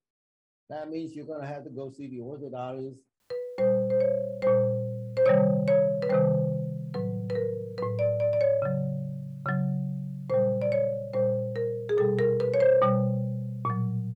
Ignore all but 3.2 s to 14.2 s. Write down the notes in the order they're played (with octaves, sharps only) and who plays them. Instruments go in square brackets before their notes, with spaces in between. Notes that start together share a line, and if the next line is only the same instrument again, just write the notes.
[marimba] B4
A#2 G3 C5
C5
C#5
A#2 G3 C5
C5
C3 D#3 G3 C#5
C#5
B4
C3 D#3 G3 C5
A2 F#3 B4
B4
A#4
A2 F#3 B4
D5
D5
D5
C#5
C#3 F#3
C#3 F#3
A#2 G3 C5
D5
C#5
A#2 G3 C5
A#4
G#4
B2 G3 A4
A#4
B4
C#5
C5
B2 G3
A#2 F#3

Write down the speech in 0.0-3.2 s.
That means you're gonna have to go see the orthodontist.